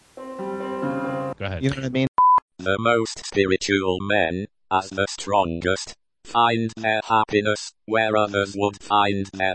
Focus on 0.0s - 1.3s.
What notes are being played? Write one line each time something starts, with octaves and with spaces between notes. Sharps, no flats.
C4
G3
C4
C#3
C4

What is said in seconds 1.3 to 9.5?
Go ahead. You know what I mean? The most spiritual men, as the strongest, find their happiness where others would find their